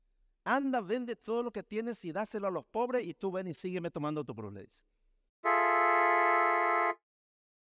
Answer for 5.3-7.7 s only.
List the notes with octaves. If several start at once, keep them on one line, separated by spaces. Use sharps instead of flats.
F4 G#4 A4 E5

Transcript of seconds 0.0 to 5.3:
Anda, vende todo lo que tienes y dáselo a los pobres y tú ven y sígueme tomando tu cruz.